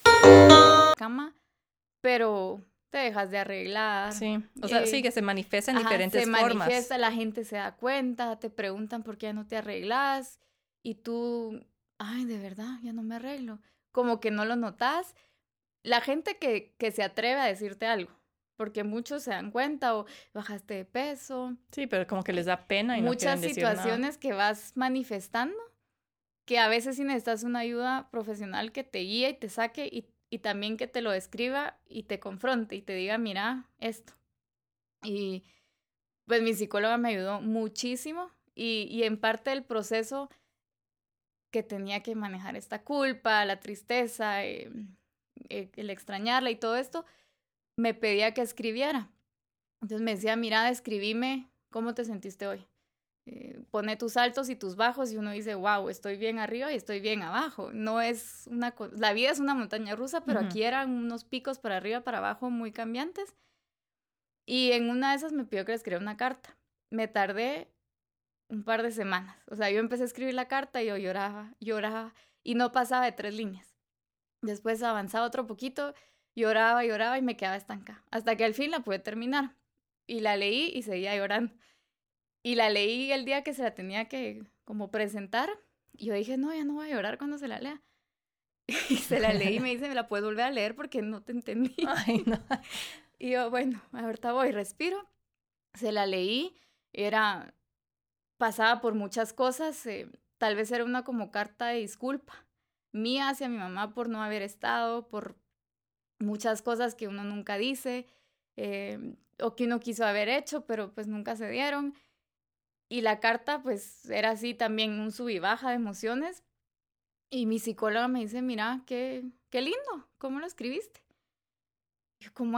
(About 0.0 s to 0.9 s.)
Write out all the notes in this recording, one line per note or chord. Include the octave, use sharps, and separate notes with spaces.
A#4
G2
D#4